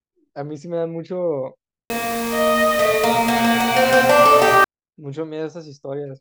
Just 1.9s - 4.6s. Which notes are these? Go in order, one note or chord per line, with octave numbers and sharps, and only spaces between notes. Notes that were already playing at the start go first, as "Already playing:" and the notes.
Already playing: A#3
D#5
A3
A#3
A#3 F#5
A#3
A#3
C4
C4
D4
A4 D#5
G4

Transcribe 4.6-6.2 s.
mucho miedo esas historias.